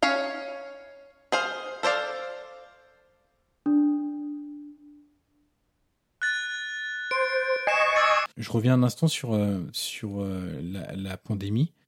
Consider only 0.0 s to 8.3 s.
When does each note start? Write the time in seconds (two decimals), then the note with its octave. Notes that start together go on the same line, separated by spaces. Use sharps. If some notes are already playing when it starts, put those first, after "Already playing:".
0.03 C#4 C#5 F5
1.32 G#4 C5 F5
1.83 A4 C5 D5 F5
3.66 D4
6.22 F#6 A6
7.11 C5 D7
7.67 D#5 G#5 C#6 C7 E7
7.96 D6 E6 A6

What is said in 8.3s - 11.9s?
Je reviens un instant sur, euh, sur euh, la, pandémie.